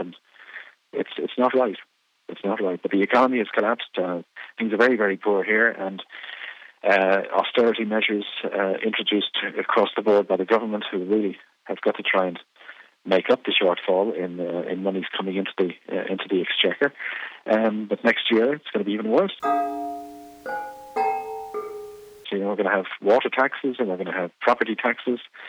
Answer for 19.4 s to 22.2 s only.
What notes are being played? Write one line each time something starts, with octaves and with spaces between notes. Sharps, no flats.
D4 G#4 F5 A#5 D#6
C5 G#5
A4 G5 A5 A#5
G#4